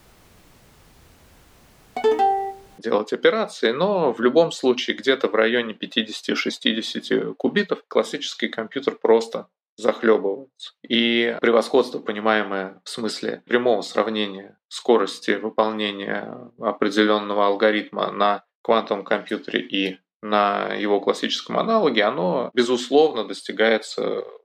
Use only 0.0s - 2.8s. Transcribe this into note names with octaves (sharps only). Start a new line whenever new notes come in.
F#5
A4
D#4
G4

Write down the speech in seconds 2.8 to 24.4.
делать операции, но в любом случае где-то в районе 50-60 кубитов классический компьютер просто захлебывается. И превосходство, понимаемое в смысле прямого сравнения скорости выполнения определенного алгоритма на квантовом компьютере и на его классическом аналоге, оно, безусловно, достигается